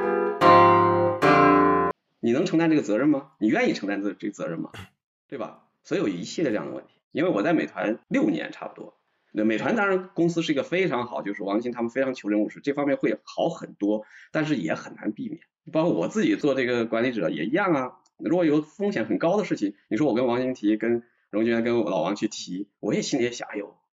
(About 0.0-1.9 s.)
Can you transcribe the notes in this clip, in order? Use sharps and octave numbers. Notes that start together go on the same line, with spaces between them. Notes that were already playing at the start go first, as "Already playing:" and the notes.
Already playing: G3 B3 F4 G#4
G#2 F3 C4 G4
F2 D3 G3